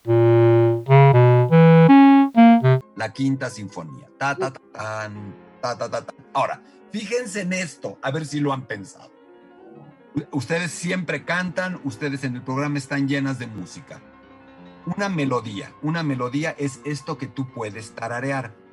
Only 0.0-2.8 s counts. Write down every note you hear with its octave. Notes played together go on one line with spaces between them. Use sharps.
A#2
C#3
B2
E3
C#4
A#3
C3